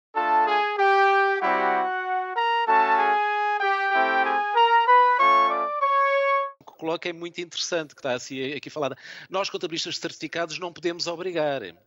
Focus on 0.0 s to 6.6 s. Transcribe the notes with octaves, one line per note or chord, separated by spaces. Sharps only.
A3 D4 F4 A4 A5
G#4 G#5
G4 G5
G3 C4 E4 F#4 G4 F#5
A#4 A#5
A3 C#4 F#4 A4 A5
G#4 G#5
G4 G5
A3 C4 E4 G4
G#4 G#5
A#4 A#5
B4 B5
A3 C#4 F4 C#5 C#6
D5 D6
C#5 C#6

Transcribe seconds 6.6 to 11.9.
que coloca é muito interessante, que está assim aqui falada. Nós, contabilistas certificados, não podemos obrigar.